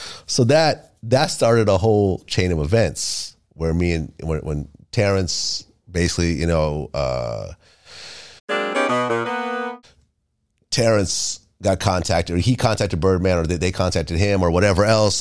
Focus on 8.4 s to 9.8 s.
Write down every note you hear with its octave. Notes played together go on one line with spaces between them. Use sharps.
F#3 G#3 A#3 C4 D4
B3 C#4 D#4 G4 G#4 C#5
B2
A#2
A#3 B3 B4